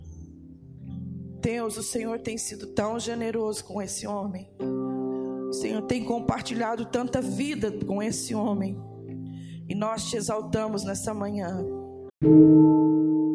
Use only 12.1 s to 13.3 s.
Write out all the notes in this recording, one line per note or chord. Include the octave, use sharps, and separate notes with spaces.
D#3 D#4 A4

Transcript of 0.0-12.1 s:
Deus, o Senhor tem sido tão generoso com esse homem. O Senhor tem compartilhado tanta vida com esse homem. E nós te exaltamos nessa manhã.